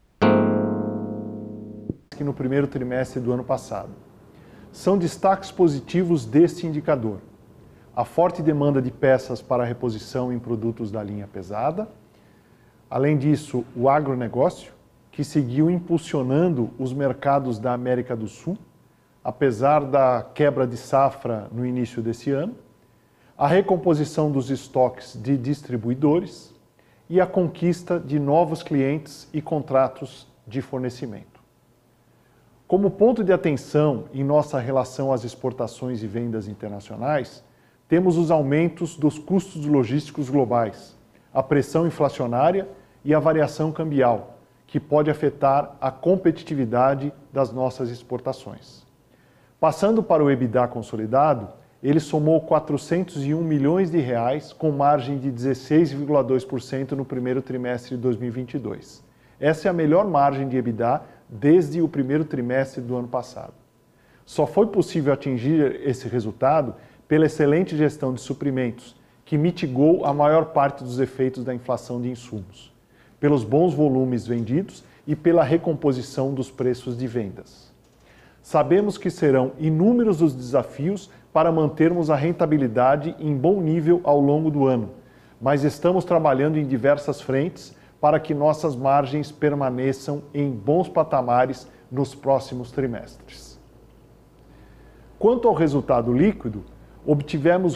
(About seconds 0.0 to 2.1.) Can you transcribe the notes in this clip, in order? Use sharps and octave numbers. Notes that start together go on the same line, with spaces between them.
G#2 F3 A3 A#3 C4